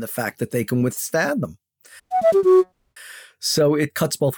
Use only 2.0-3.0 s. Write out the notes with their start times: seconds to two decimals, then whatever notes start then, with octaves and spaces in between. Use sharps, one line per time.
2.12 F#5
2.23 E5
2.33 G4
2.44 F#4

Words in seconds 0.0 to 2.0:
the fact that they can withstand them.